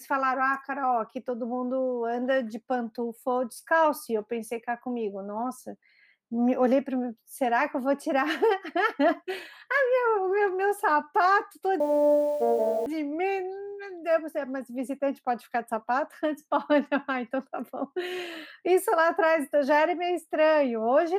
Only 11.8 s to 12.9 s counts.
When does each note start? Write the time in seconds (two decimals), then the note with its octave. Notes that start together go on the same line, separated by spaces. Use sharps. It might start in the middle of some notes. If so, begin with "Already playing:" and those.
Already playing: D4
12.41 A#3
12.59 A3